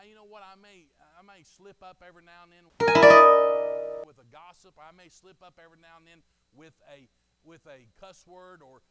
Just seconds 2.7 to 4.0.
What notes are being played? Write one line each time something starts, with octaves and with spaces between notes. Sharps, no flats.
A#4
G#5
E4
D5
D#5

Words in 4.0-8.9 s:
with a gossip. I may slip up every now and then with a, with a cuss word or,